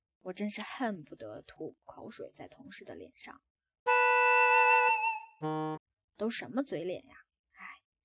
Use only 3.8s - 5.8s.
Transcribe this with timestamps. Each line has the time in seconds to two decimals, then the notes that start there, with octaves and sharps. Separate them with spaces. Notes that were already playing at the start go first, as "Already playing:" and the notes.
3.87 B4 A5
5.42 D#3